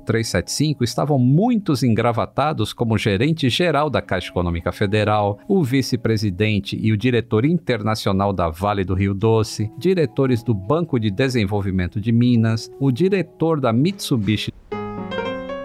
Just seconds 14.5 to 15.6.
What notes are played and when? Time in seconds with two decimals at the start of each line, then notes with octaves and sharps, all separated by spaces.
14.72 G#2 G#4
14.98 F#3
15.11 C5
15.18 A#4
15.24 C4 C5
15.49 C#5